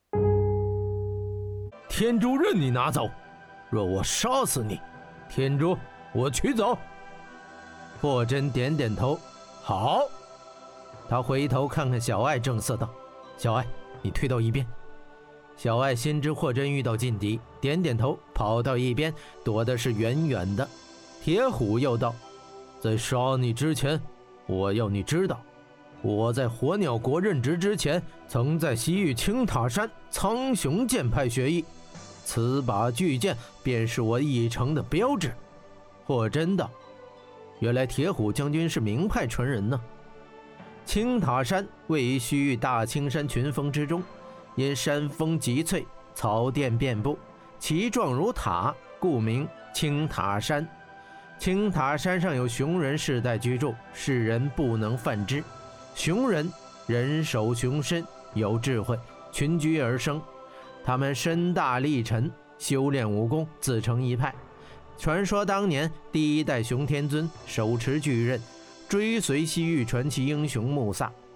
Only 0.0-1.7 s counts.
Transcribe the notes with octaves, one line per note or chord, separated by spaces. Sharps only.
C2 G2 G#4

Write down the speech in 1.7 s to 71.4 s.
天珠任你拿走；若我杀死你，天珠我取走。”霍真点点头：“好。”他回头看看小艾，正色道：“小艾，你退到一边。”小艾心知霍真遇到劲敌，点点头，跑到一边躲的是远远的。铁虎又道：“在杀你之前，我要你知道，我在火鸟国任职之前，曾在西域青塔山苍雄剑派学艺，此把巨剑便是我一成的标志。”霍真道：“原来铁虎将军是名派传人呢。”青塔山位于西域大青山群峰之中。因山峰极翠，草甸遍布，其状如塔，故名青塔山。青塔山上有熊人世代居住，世人不能犯之。熊人人首熊身，有智慧，群居而生。他们身大力沉，修炼武功，自成一派。传说当年第一代熊天尊手持巨刃，追随西域传奇英雄穆萨，